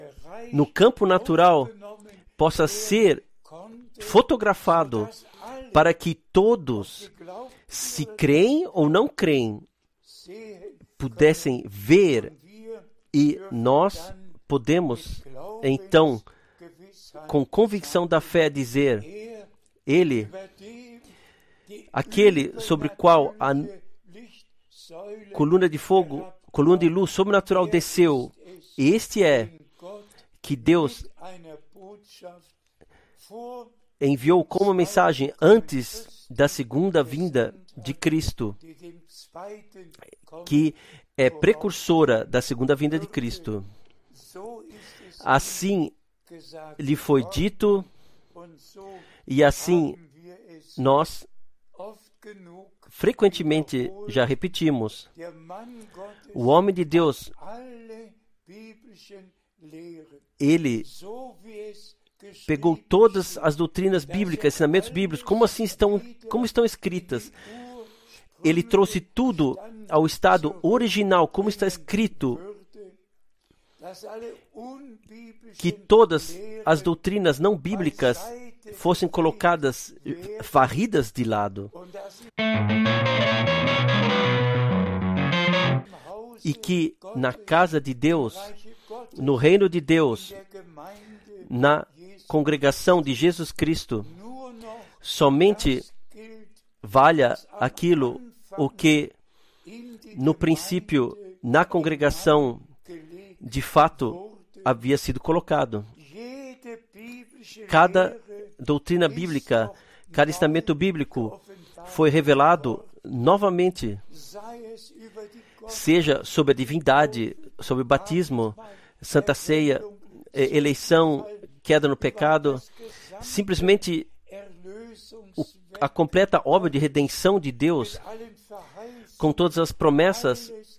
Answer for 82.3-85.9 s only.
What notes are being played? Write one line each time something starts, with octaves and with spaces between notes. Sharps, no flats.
A3
G#2
A3
A#2 C#5
A#2 C5
A3 D5
C#5
A#2
E2 C#5
B2 C#5
B2
C#5
G#3
A#4
F#3 B4
B2
B2
B2
F#2
F#2
F#2
C#3
F3 C5
F3
C#5
C3